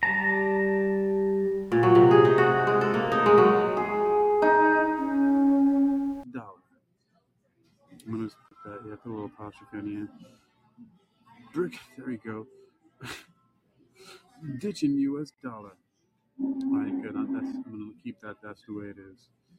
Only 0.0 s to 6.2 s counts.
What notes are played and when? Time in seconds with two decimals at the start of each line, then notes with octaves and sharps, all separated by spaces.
0.03 G3 A5 A#5
1.72 A#2
1.83 F#3
1.95 C3
2.11 G#4
2.25 D#4
2.38 F#4
2.67 G#3
2.81 A4
2.94 A#3
3.12 D#4
3.26 G#3
3.38 F#3
3.77 G#4
4.42 D#4
4.98 C#4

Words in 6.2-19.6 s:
dollar. I'm gonna put that. Yeah, put a little apostrophe on the end. Brick. There you go. ditching U.S. dollar. All right, good. Uh, That's, I'm to keep that. That's the way it is.